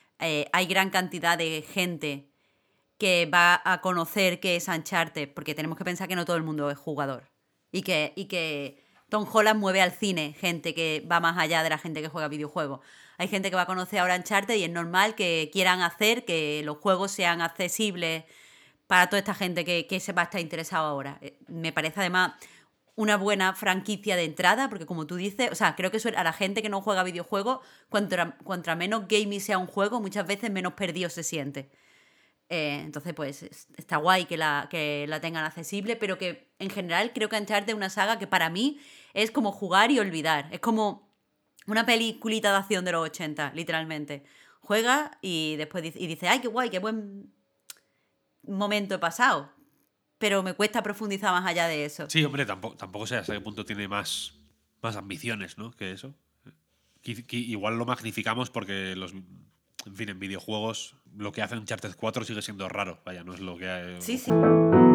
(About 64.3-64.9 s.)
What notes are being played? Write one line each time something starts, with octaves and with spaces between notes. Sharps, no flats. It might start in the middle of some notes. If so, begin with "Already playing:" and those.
Already playing: E3 A3
E3 A3
F#3 B3